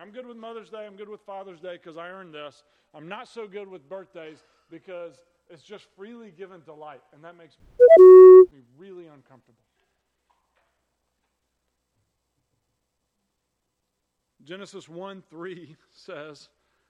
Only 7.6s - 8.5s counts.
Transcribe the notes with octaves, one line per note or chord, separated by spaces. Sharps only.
B4
E5
F#4